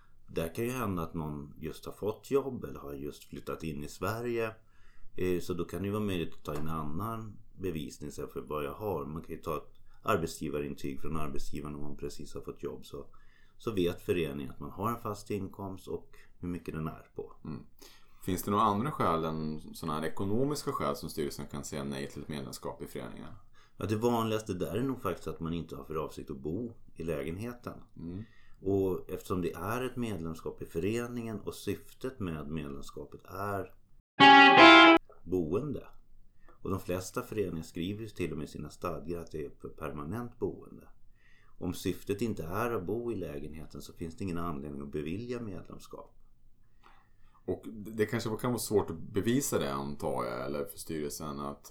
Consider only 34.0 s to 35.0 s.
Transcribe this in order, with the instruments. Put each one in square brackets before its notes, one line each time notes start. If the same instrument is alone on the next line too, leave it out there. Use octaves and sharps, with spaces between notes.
[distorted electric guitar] C#4 [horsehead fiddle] G4 G#5
[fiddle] E4 [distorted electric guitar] F4